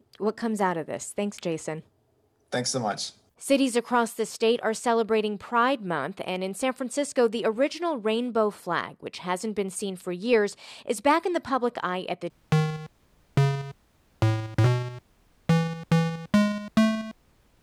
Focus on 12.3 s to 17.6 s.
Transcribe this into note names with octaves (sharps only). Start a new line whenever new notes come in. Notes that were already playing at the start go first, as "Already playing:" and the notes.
D#3
C#3
A2
A2
B2
E3
E3
G#3
A3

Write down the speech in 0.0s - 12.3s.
what comes out of this. Thanks, Jason. Thanks so much. Cities across the state are celebrating Pride Month, and in San Francisco, the original rainbow flag, which hasn't been seen for years, is back in the public eye at the